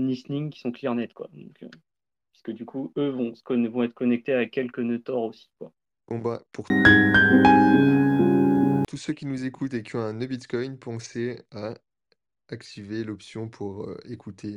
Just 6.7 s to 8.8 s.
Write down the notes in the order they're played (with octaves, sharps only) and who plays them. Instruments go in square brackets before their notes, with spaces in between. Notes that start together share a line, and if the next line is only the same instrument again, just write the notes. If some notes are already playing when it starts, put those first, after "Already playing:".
Already playing: [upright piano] G#2 G3 C4 [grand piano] A#6
[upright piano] G#2 [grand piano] G#6
[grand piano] G6
[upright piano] G3 C4
[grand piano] G#5
[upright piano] C#3
G3 C#4 F4
C#3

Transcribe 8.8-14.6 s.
tous ceux qui nous écoutent et qui ont un nœud Bitcoin, pensez à activer l'option pour euh, écouter,